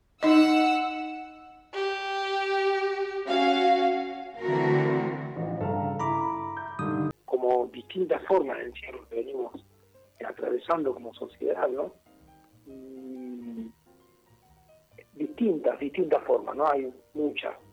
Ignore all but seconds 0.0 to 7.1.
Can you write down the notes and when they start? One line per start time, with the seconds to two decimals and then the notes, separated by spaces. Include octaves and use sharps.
0.23 D#4 D#5 F#5 E6
1.74 G4
3.28 C#4 F#4 F5
4.40 D3 E3 A3 C4 F#4 A#4
5.36 A1 F3
5.61 G2 C#3 A4 F5 A#5
6.00 E4 A#5 B5 D6
6.57 G6
6.79 G2 D3 D#3 D#6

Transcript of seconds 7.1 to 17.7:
como distintas formas de encierro que venimos atravesando como sociedad, ¿no? distintas, distintas formas, ¿no? Hay muchas.